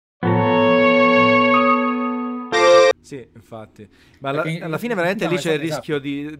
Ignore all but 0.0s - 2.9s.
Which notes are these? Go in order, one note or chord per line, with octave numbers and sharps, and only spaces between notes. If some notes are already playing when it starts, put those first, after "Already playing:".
A2 F3 B3 A4 C#5 A#5
D#6
F4 A4 C5 D6 A#6